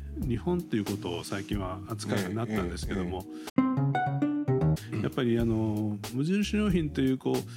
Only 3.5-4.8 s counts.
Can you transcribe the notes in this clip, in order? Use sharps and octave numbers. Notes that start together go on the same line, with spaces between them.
C4
C#3
F#5
C#3
D4
C3
D#2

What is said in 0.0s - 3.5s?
日本ということを最近は扱うようになったんですけども、